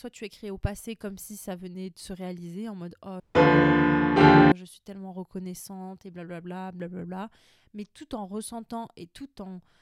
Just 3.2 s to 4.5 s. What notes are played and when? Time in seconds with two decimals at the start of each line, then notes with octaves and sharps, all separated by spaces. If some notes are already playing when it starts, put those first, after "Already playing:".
3.35 D#2 D3 F3 B4
4.16 D#2 D3 F3 G4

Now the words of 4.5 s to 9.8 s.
je suis tellement reconnaissante et blablabla blablabla, mais tout en ressentant et tout en